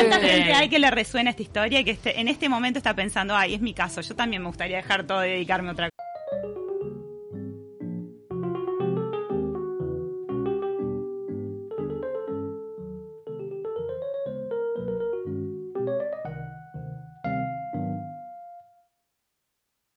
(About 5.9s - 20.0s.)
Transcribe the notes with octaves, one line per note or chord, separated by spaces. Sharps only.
F5
D#5
C#5
C2 A#2 G3 D5
G#4
F#4
G4
D2 C#3 E3 G3 A#3 G#4
G#2 E3 G3 C4
A2 F3 A#3 D4
D2 C3 F3 F#4
F4
F#4
F#4
C3 F3 G#3 C4 G4
A4
G#4
D#2 D#3 G#3 C4 G4
F#4
E2 C#3 E3
C2 B2 G#3 C#4 F#4
G4
G4
E2 B2 G3 B3 D4
G#2 E3 G#3 B3 D4
A4
D#2 D3 G3 B3 D4 G#4
A4
C5
A4
G2 E3 G#3 C#4 A4
D#2 D#3 F#3
C3 D#3 G#3 B3 A4
G4
G4
A4
F2 C#3 E3 A#4
C5
C#5
C#5
D2 C#3 E3 G#3 B3 C5
A#4
C#2 B2 F#3 A#3 B4
A#4
A#4
F#4
G2 D#3 G#3 C#4
B2 G#3 C4 G4
C#5
D5
D#5
C2 C3 D#3 F#5
D2 C3 D#3
D2 C3 D#3 G3 C4 F5
G#2 D#3 F#3 B3 D4